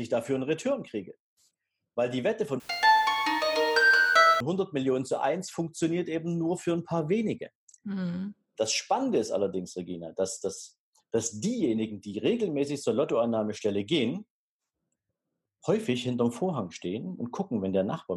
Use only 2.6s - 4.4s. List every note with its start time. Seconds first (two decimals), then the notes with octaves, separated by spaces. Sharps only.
2.69 F5
2.83 A5
3.07 C#6
3.26 D#4
3.42 D#5
3.56 A#4
3.76 G6
3.93 F#6
4.15 E5